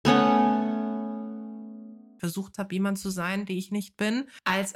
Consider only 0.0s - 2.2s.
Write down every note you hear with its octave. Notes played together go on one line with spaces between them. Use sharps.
A3 B3 C#4 F#5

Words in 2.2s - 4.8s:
versucht habe, jemand zu sein, die ich nicht bin, als